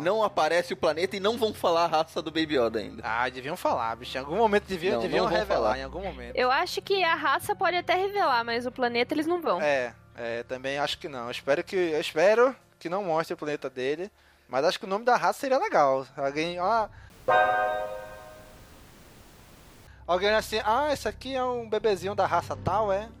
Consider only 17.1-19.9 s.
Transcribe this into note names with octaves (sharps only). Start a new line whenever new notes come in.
C5 D#5 F#5 A#5 D#6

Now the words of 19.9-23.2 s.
alguém assim, ah, esse aqui é um bebezinho da raça tal, é?